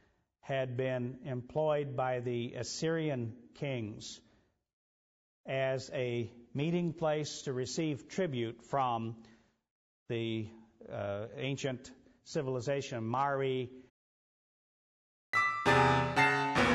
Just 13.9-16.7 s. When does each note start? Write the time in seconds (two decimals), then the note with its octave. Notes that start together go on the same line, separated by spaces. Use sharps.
15.33 D6 E6 B6
15.66 E2 C3 G#4 D5 G#5 A6
16.16 C#3 F#5 A5 A#6 C7 E7
16.55 A1 D#2 A#2 B3 C#5